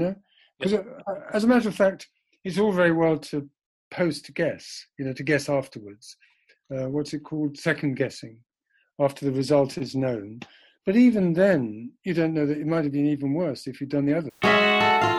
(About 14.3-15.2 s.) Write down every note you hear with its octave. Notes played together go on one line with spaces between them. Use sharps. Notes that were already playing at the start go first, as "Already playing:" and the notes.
G#3 C#4 F#4 E5
A4
F4 F5